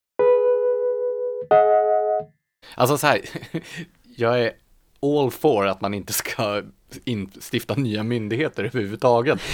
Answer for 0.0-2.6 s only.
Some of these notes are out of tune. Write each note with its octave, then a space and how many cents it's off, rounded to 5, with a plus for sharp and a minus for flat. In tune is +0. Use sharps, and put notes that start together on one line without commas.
G#4 +10 B4 +0
G#4 +35 D#5 +20 F#5 -15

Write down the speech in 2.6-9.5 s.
Alltså så här, jag är all for att man inte ska instifta nya myndigheter överhuvudtaget.